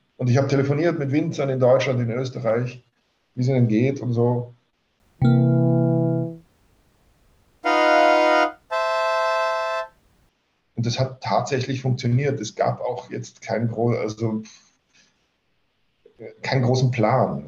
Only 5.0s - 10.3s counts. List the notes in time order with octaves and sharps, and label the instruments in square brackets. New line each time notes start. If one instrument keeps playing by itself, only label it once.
[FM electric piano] C3 A#3 [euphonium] E3
[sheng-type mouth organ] D#4 F4 B4 D#5 F5 F#5
C5 E5 A5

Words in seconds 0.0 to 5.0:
Und ich habe telefoniert mit Winzern in Deutschland, in Österreich, wie es ihnen geht und so.